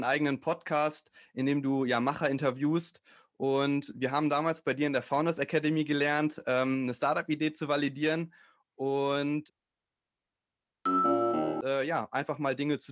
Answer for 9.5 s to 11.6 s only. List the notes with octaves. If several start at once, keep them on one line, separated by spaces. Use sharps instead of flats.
F#2 E6
A#2
D#2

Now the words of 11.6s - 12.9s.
äh, ja, einfach mal Dinge zu